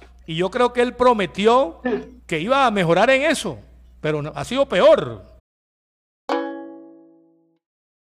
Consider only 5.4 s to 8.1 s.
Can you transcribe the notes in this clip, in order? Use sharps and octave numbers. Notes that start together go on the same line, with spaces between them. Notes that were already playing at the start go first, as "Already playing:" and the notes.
E3 C#4